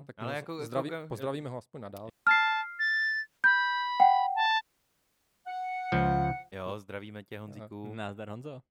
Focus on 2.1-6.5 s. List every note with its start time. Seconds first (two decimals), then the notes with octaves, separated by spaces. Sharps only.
2.27 A5 F6 C7
2.79 A6
3.44 B5 G6
4.00 F#5 G5
4.35 A5
5.47 F#5
5.92 C#2 F3